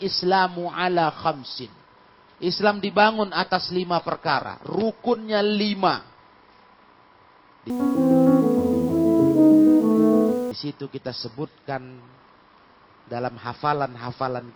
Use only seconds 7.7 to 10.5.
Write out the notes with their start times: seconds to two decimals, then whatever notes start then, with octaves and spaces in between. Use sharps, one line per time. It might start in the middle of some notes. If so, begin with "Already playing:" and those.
Already playing: B3
7.80 C#4
7.95 E3 C4
8.11 E3
8.26 C#4
8.41 A3 B3
8.57 F2
8.73 E3
8.88 F2 E4
9.04 A3
9.19 C#3
9.34 B3 D#4
9.51 G#3
9.66 B3
9.81 D#3 A3
9.97 D#3
10.13 B3
10.28 B3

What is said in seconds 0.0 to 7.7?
islamu ala khamsin. Islam dibangun atas lima perkara, rukunnya lima. Di